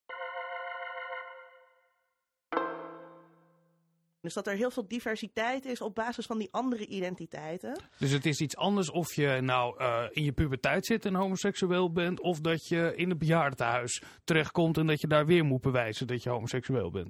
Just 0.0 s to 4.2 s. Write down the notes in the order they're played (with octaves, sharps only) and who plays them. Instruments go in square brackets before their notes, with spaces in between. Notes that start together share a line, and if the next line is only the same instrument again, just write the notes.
[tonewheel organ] C5 F5 A#5 C6 F#6
[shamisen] E3 C5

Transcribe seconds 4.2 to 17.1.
Dus dat er heel veel diversiteit is op basis van die andere identiteiten. Dus het is iets anders of je nou uh, in je puberteit zit en homoseksueel bent, of dat je in het bejaardentehuis terechtkomt en dat je daar weer moet bewijzen dat je homoseksueel bent.